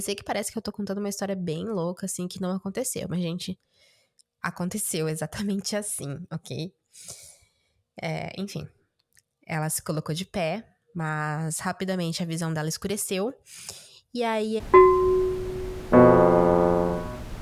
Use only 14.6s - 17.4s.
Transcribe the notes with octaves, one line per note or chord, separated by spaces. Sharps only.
F#4
F2 B2